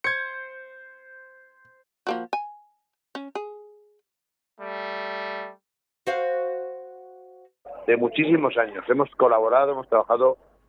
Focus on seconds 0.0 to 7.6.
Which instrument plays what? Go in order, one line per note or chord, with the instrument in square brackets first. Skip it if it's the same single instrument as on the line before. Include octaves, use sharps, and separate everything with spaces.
[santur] C5 [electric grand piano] G#6 C#7
[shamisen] F3 A#3 F#4
G#5
C#4
G#4
[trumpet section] G3 A3
[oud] F#4 C5 F5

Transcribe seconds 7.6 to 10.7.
de muchísimos años. Hemos colaborado, hemos trabajado